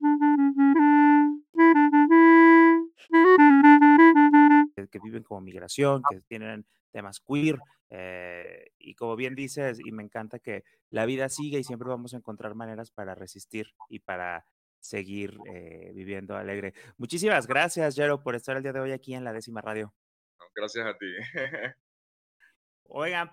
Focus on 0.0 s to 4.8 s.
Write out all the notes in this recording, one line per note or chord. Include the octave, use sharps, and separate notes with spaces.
D4
D4
C#4
C#4
E4
D4
E4
D4
D4
E4
E4
F#4
D4
C#4
D4
D4
E4
D4
D4
D4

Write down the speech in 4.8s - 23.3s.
que viven como migración, que tienen temas queer, eh, y como bien dices, y me encanta que la vida sigue y siempre vamos a encontrar maneras para resistir y para seguir eh, viviendo alegre. Muchísimas gracias, Jero, por estar el día de hoy aquí en la décima radio. Gracias a ti. Oigan,